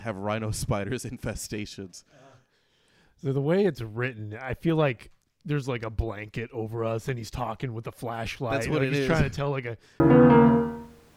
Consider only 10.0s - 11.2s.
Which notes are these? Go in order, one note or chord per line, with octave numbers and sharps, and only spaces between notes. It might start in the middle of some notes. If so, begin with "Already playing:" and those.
Already playing: D#2 C#3 E3
B3
A#3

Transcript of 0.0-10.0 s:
have rhino spiders infestations. so the way it's written, I feel like there's like a blanket over us, and he's talking with a flashlight. That's what like it he's is. trying to tell like a,